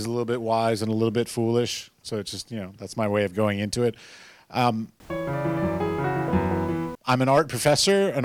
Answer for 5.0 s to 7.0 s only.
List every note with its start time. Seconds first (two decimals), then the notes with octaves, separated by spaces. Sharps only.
5.10 E3 C#5
5.27 C#3
5.33 D5
5.44 E3
5.57 D5
5.62 F#2
5.80 E3 G#4
5.98 C#3
6.04 F#4
6.16 E3
6.28 F#2 B3
6.51 E3 B3
6.69 E3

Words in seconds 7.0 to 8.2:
I'm an art professor, an